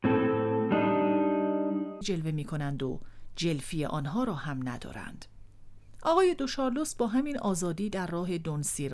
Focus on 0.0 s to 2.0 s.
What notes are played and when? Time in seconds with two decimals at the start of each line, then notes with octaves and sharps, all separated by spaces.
0.04 A2 C4 A4
0.71 G3 D4 D#4